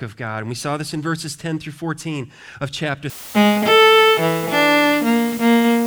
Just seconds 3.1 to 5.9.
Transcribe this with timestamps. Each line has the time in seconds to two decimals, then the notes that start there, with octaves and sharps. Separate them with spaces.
3.34 G#3
3.65 A4
4.20 E3
4.50 D4
5.04 A#3
5.40 A#3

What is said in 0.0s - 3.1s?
of God. And we saw this in verses 10 through 14 of chapter